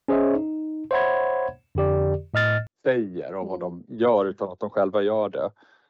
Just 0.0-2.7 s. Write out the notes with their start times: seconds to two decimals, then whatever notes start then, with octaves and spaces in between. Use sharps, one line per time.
0.08 C#4 G#4 C5 C#5 D#5 E5
0.34 D#4
0.91 C5 C#5 E5 F#5 B5 G#6
1.75 F2 D3 G4 D5
2.34 A2 D#5 F6 A6